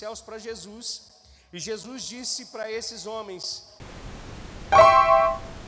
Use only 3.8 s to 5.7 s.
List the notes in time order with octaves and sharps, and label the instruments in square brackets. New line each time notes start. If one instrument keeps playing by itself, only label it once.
[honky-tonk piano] G5
C#6
E5
C6